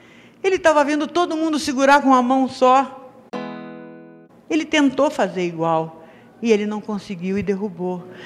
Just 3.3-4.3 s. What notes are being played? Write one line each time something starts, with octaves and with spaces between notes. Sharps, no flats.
E3 G#3 B3